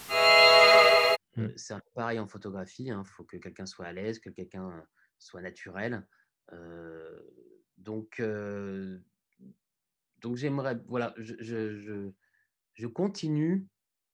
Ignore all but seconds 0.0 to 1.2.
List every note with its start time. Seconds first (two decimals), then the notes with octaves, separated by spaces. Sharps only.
0.10 G#4 B4 D#5 E5 C#6 F6